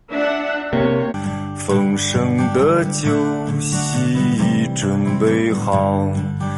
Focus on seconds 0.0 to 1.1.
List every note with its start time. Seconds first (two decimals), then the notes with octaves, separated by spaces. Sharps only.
0.11 D4 E5 F#5
0.73 C3 A#3 C#5